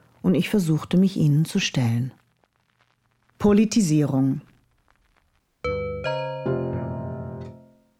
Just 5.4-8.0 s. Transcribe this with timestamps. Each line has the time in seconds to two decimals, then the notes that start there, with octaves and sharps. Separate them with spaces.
5.64 D2 G2 B4
6.04 C#3 C5 D#5 A#5
6.46 F1 C3 F4
6.73 F#2 A#2 E3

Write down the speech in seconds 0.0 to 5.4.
und ich versuchte mich ihnen zu stellen. Politisierung